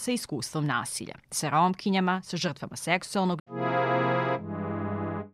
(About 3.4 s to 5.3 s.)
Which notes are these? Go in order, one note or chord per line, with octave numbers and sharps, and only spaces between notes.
C3 F3 A#3 E4 G#4
G2 E3 G#3